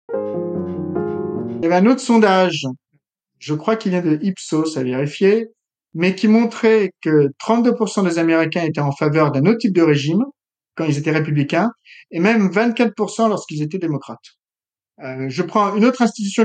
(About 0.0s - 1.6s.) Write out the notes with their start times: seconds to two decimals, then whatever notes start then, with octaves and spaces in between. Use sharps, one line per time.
0.09 A#4
0.13 G#2 G#4 C5
0.34 F3
0.55 F#2
0.75 D#3
0.95 G#2 F4 G#4
1.16 F#3
1.36 A#2